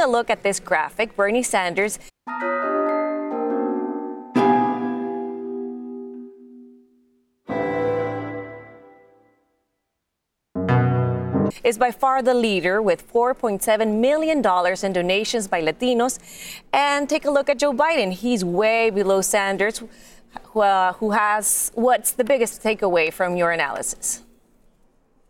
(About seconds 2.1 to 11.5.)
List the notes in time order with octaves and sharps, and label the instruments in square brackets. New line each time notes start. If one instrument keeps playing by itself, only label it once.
[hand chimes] B3 A5 A#5 D#6 F6 A#6
F4 C#5 D#6 F#6 G6 B6
D4 G4 D#5
A5 C7
A#3 D4 A#4 C5 G5 A5
B3 C#4 F#4
[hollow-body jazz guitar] B3 E4 G4 F5 G#5
[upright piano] A1 D2 [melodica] C4 E5 [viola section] D4 E4 G4 [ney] B4
[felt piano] F#2
[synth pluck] B2
[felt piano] G2 D3 D#3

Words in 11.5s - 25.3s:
is by far the leader with $4.7 million in donations by Latinos. And take a look at Joe Biden. He's way below Sanders, who, uh, who has what's the biggest takeaway from your analysis?